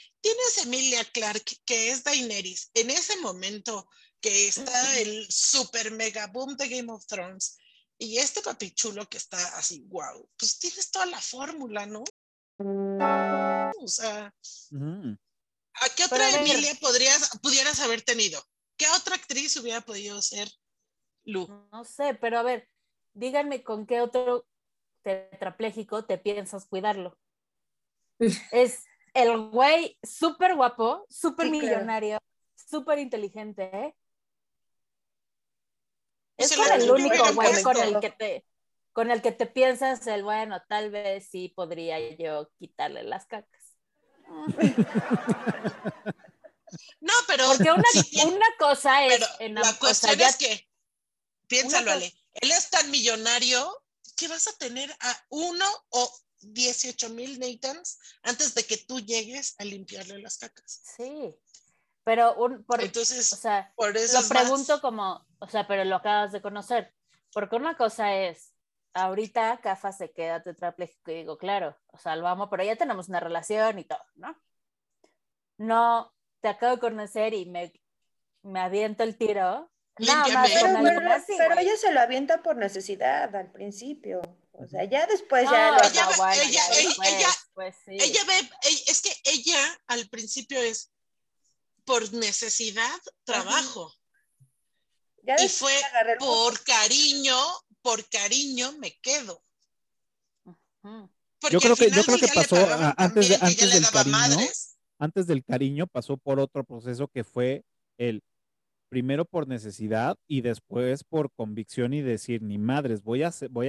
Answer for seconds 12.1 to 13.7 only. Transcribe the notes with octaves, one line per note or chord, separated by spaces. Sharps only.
G3
C#4 A4 E5 F#5 G#5 A5
C#4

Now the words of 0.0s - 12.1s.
Tienes a Emilia Clarke, que es Daenerys, en ese momento que está el super mega boom de Game of Thrones, y este papichulo que está así, wow, pues tienes toda la fórmula, ¿no?